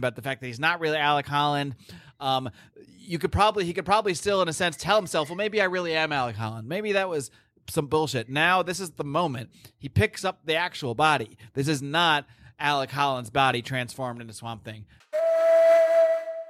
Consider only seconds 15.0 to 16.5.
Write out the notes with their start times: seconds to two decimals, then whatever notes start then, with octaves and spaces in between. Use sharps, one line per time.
15.13 D#5
15.19 E5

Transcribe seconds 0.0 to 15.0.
about the fact that he's not really alec holland. Um, you could probably he could probably still in a sense tell himself well maybe i really am alec holland. Maybe that was some bullshit. Now this is the moment. He picks up the actual body. This is not Alec Holland's body transformed into Swamp Thing.